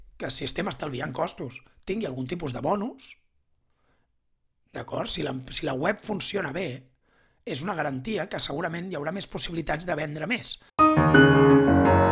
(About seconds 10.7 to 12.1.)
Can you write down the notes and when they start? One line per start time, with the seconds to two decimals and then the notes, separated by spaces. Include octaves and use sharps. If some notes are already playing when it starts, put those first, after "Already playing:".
10.79 D#4 D#6
10.97 D#2
11.14 C#3 F#6
11.32 G#3
11.50 C#4
11.67 F#1
11.85 F#2